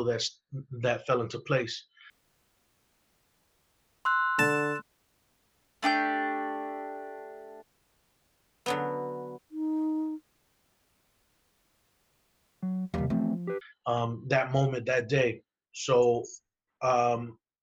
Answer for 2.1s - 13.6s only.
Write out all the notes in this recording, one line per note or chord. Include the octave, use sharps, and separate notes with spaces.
C6 E6 F#6
D3 A5
A3 D4 G4 G6
D3 F#3 B3
D#4
F#3
D#2 C3 D#3 G3 F5
E2 F3 A3 C4
G4 B4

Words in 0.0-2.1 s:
that's that fell into place